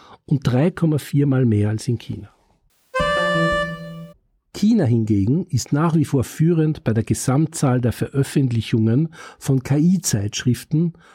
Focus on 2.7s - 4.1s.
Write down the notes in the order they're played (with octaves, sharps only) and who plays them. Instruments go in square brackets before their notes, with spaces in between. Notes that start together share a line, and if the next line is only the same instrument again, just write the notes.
[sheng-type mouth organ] C5
[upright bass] E3 [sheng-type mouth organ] D5
[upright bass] F3
E3
E3